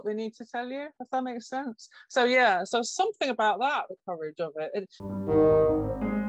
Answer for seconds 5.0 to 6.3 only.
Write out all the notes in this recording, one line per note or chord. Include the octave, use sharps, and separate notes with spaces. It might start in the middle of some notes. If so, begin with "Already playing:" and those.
Already playing: G2
G3
G#1 D#3
G#1
G#1
C4
G#3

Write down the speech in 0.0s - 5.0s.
they need to tell you if that makes sense. So yeah so something about that the courage of it, it